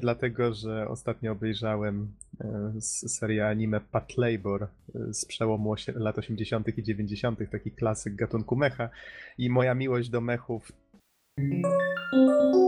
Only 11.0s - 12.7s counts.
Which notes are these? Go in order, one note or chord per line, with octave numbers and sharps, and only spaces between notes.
C#3
F3
C#5
A6
F6
C4
D5
C4
F#4